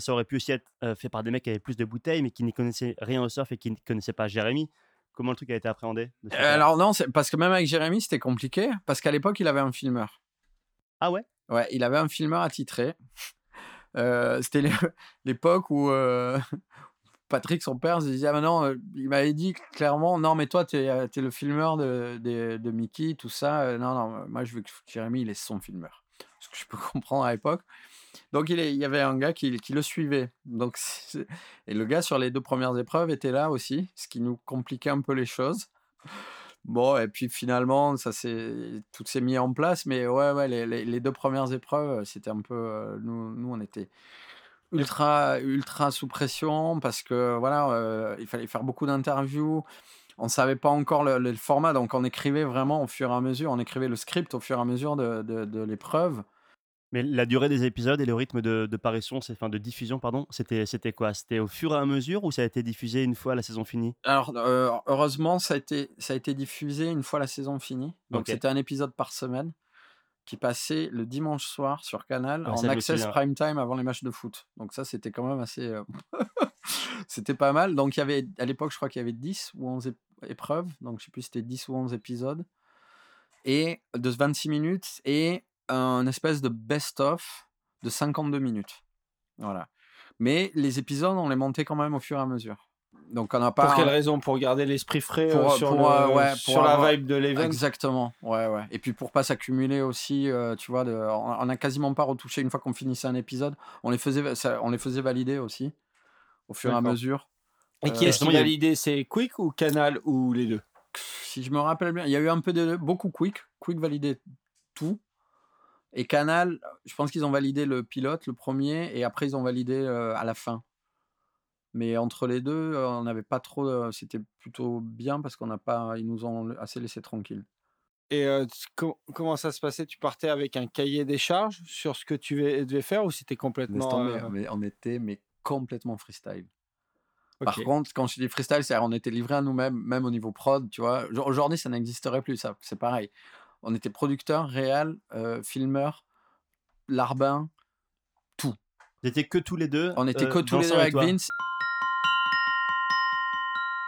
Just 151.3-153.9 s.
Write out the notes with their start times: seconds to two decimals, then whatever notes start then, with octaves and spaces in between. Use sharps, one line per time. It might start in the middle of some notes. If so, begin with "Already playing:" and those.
Already playing: F6
151.40 C6
151.60 F6 A#6
151.82 C6
152.04 C6 F6 F7
152.26 C6
152.32 A#6
152.47 C6
152.69 C6
152.90 C6 A#6
153.12 C6
153.33 C6
153.55 F6